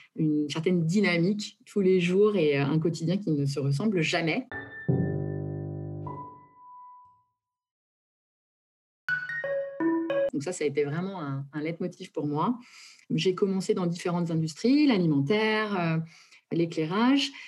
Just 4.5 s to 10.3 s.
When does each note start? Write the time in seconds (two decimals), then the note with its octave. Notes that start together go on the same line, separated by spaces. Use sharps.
4.52 A6
4.89 G1
6.07 B5
9.09 F#6
9.29 A#6
9.44 C#5
9.80 E4
10.10 C#5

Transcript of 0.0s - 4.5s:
une certaine dynamique tous les jours et un quotidien qui ne se ressemble jamais.